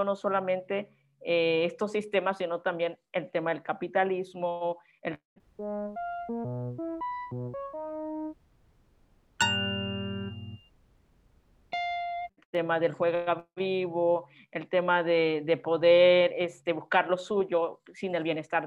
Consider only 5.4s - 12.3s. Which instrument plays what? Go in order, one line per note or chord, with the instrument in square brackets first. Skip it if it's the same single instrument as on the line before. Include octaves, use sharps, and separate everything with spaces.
[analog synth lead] G#3
F5
A#3
B2
E4
B5
B2
C#5
D#4
[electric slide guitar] G2 A#2 [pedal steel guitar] G3 F#6 [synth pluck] A5 A#5 [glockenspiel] F7
[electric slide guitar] F5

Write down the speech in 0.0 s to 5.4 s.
no solamente eh, estos sistemas, sino también el tema del capitalismo, el